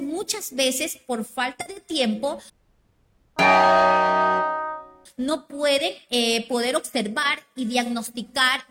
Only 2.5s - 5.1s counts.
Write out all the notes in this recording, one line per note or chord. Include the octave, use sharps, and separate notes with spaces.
F#2 D#4 G5 G#5 A#5